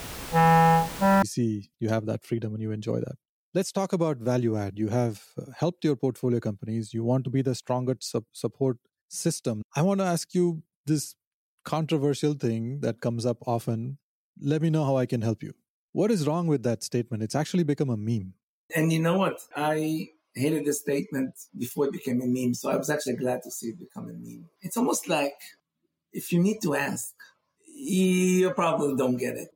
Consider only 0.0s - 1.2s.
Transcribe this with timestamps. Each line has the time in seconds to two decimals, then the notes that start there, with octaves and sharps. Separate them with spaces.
0.32 E3
1.01 G3